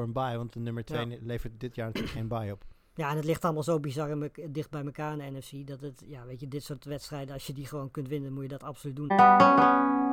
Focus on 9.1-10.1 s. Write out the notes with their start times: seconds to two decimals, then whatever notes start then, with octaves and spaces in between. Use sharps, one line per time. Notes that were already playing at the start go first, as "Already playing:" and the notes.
Already playing: G3
9.19 B3
9.40 C#4
9.58 B3 C#4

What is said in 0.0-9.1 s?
een bye. Want de nummer twee ja. levert dit jaar natuurlijk geen bye op. Ja, en het ligt allemaal zo bizar dicht bij elkaar in de NFC. Dat het, ja, weet je, dit soort wedstrijden, als je die gewoon kunt winnen, moet je dat absoluut doen.